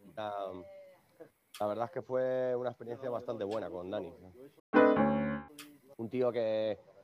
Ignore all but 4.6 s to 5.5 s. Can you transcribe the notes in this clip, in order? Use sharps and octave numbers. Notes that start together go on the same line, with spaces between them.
A3 C4 D4 B4 D#5
D2 C#4